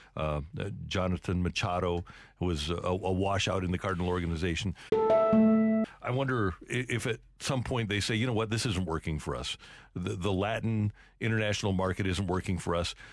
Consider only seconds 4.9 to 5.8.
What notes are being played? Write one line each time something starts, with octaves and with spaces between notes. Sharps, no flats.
A4
E5
A3